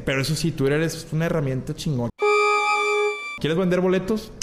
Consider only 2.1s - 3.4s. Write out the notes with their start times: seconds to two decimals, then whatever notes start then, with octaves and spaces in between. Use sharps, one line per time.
2.22 G#4 D6 D#6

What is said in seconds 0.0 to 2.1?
Pero eso sí, Twitter es una herramienta chingón.